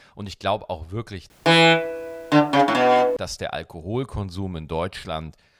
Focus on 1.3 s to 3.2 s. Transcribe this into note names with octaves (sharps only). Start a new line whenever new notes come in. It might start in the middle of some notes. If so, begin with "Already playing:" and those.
E3
D3
C#3
A2
B2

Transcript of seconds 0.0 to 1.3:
Und ich glaube auch wirklich,